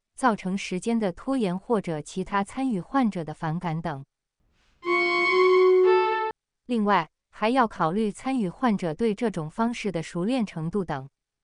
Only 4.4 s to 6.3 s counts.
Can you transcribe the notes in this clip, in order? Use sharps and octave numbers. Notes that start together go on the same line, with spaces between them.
F4 C6 C#6
F#4
A4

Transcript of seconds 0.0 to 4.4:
造成时间的拖延或者其他参与患者的反感等。